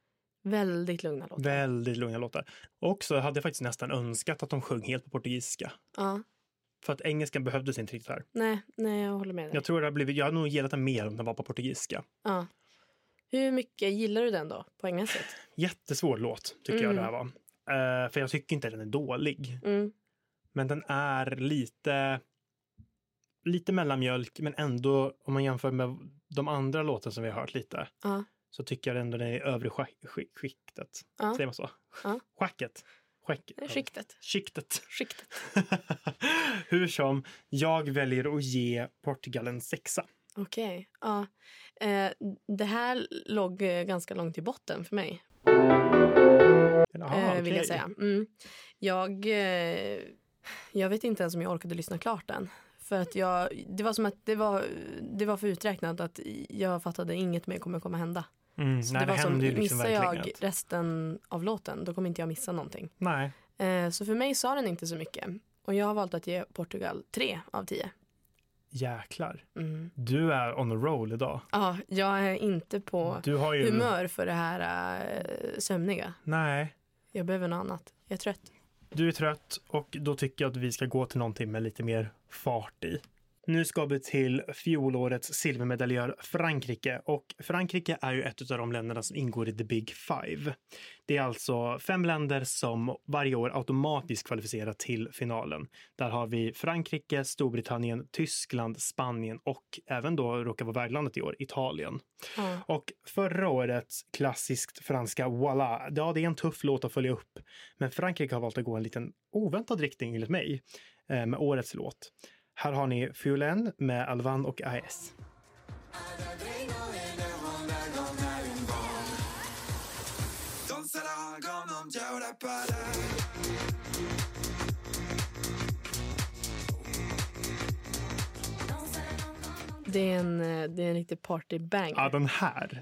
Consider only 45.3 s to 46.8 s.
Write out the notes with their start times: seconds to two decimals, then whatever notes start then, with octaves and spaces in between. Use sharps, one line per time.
45.47 C3 F#4 A4
45.70 E4 G4
45.77 E2
45.92 D4 F#4
46.08 C3
46.16 F#4 A4
46.39 E3 F#4 A4
46.69 E3